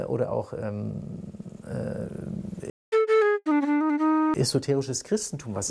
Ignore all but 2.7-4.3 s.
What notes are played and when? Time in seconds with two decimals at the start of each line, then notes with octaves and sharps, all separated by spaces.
2.92 A4
3.08 A4
3.22 G#4
3.46 D#4
3.51 D4
3.62 C#4
3.66 D4
3.81 D#4
3.90 D4
3.99 D#4